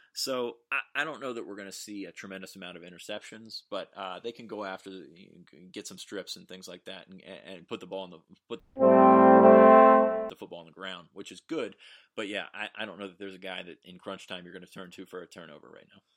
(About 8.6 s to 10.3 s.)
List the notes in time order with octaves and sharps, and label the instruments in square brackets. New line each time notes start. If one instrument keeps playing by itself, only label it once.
[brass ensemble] A2 G3 A3 C4
A3 C4